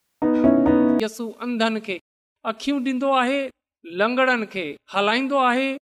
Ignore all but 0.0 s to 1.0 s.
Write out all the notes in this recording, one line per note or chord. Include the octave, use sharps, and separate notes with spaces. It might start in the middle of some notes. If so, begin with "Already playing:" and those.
B3 D#4
C#4 E4
B3 D#4